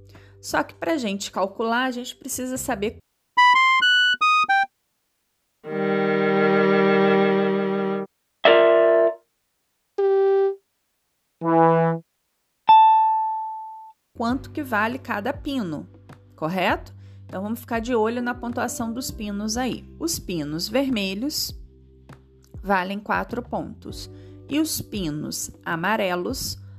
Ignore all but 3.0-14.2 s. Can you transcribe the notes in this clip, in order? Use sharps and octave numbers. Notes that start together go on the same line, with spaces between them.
B5
C6
F#6
D#6
G5
D#3 G3
F4 A#4 D5 E5
G4
E3
A5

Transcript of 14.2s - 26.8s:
quanto que vale cada pino, correto? Então vamos ficar de olho na pontuação dos pinos aí. Os pinos vermelhos valem 4 pontos e os pinos amarelos